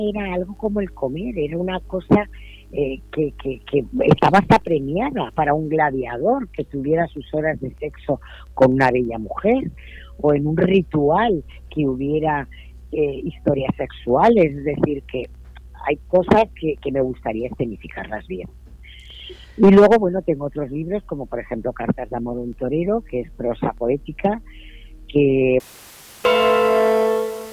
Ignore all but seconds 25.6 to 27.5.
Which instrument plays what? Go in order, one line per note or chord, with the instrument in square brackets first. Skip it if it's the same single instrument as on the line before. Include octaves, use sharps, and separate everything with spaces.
[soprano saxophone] A3 [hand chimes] B4 [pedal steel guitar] E5 F5 C6